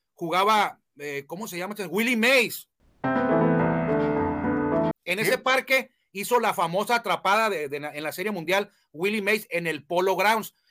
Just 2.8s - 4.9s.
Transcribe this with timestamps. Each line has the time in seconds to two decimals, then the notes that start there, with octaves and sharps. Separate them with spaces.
3.04 C3 C4
3.15 B3
3.29 E3 A3
3.41 B3
3.59 C2
3.88 D3 A3
4.16 F2
4.44 D3 B3
4.72 E3 A3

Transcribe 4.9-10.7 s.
En ese parque hizo la famosa atrapada de, en la Serie Mundial Willie Mays en el Polo Grounds,